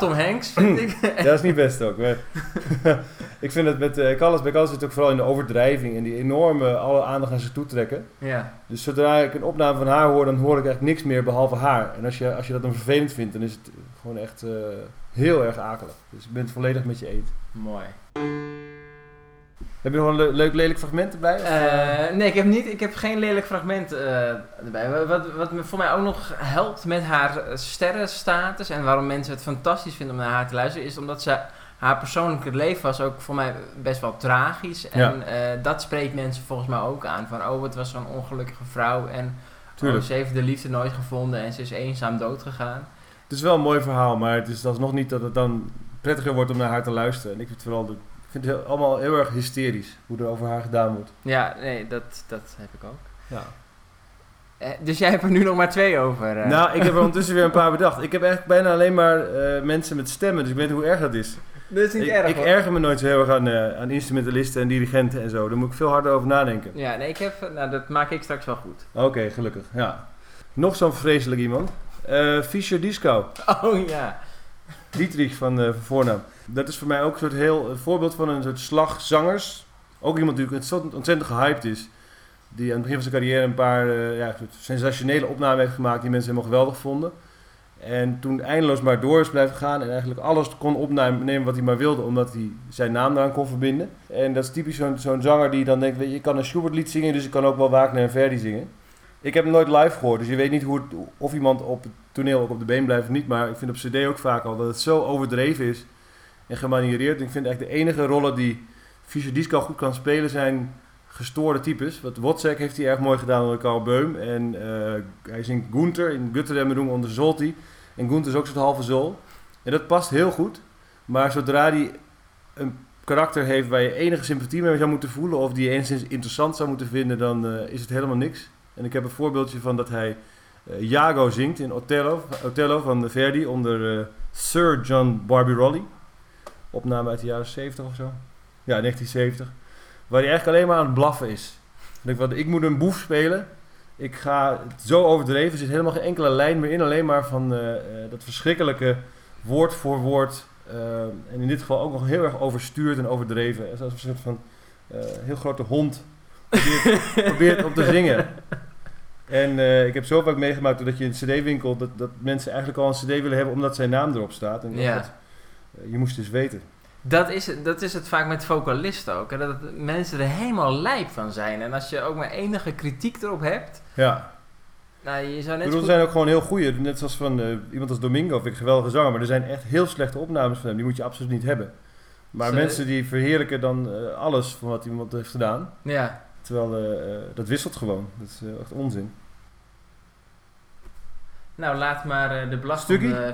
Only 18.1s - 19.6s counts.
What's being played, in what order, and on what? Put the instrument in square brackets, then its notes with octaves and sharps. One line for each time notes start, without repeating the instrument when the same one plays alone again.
[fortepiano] D3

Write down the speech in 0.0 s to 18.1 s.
Tom Hanks, vind ik. Ja, dat is niet best ook. ik vind het met eh Callas, bij Callas zit ook vooral in de overdrijving en die enorme alle aandacht naar zich toe trekken. ja. Dus zodra ik een opname van haar hoor, dan hoor ik echt niks meer behalve haar. En als je, als je dat dan vervelend vindt, dan is het gewoon echt eh, heel erg akelig. Dus ik ben het volledig met je eens. Mooi.